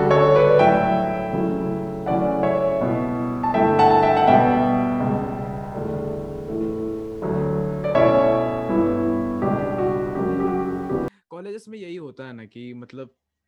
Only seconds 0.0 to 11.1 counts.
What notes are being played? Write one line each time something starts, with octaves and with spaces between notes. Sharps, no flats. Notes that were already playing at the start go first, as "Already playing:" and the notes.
Already playing: D2 C#3 G3 D4 F#4 A4
A4 C#5
B4 D5
A2 F#3 A3 E4 E5 G5
C#3 F#3 A3 E4
C#3 F#3 A3 C#4 E4 D5 F#5
C#5 E5
B2 G3 B3 E4
A5
G2 D3 A3 E4 E5 G5
F#5 A5
A5
E5 G5
F#5
B2 G3 B3 E5 G5
C#2 B2 G3
E2 D3 A3 D4
A2 E3 A3
D2 D3 F#3 A3
D5
B2 A3 C#4 E4 C#5 E5
G2 E3 B3 E4
C#2 B2 G3 D4 G4
F#4
F#2 C#3 F#3 G4
G4
F#4
G4
C#3 E3 B3 D4 G4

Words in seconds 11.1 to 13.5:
कॉलेजेस में यही होता है ना कि मतलब